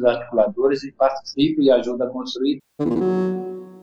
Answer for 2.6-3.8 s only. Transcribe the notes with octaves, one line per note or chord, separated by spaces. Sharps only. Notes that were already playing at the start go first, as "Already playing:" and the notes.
D3
E2
A#2
E2
F#3